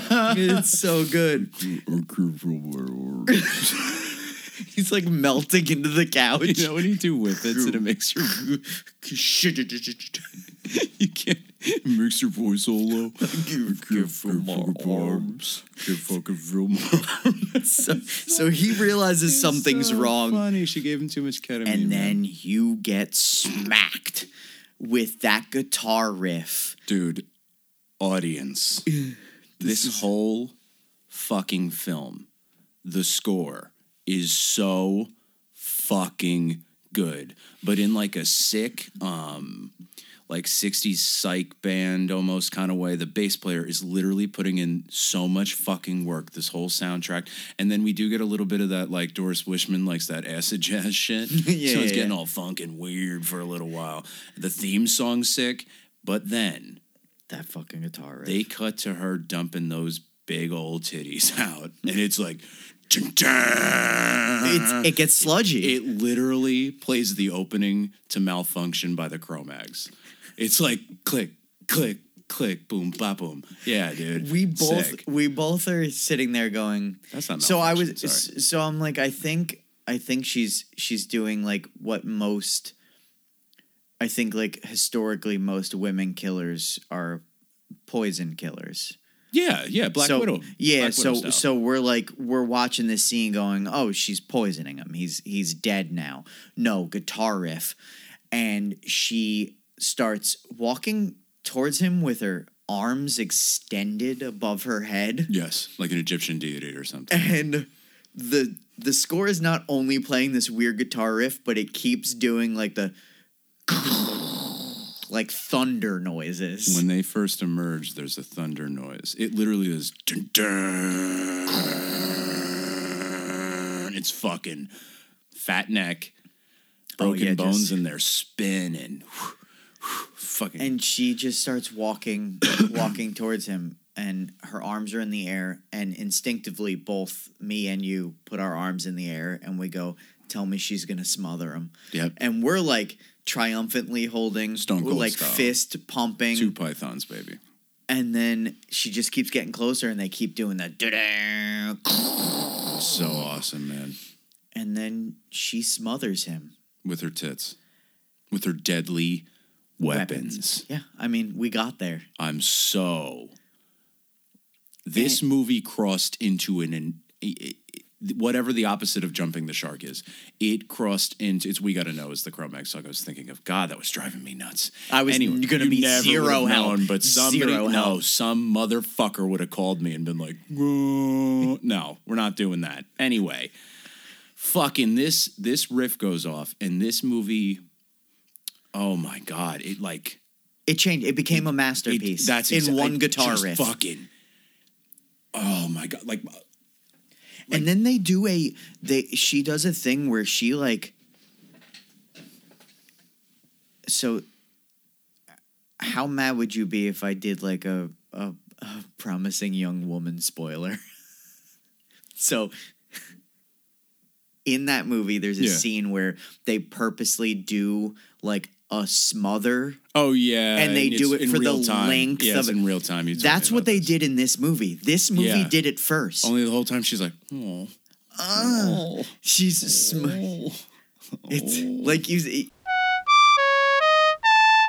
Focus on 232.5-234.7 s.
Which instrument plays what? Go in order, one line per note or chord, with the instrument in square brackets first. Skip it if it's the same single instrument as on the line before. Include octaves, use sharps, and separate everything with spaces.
[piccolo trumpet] F#5
D6
C#5
D#5
A5